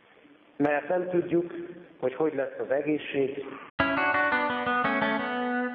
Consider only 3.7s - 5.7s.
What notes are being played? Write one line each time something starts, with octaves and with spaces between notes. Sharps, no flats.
C#4 E4
D4 F#4
D4 F#4
B3 D4
B3
B3
A3 C#4
A3 C#4
B3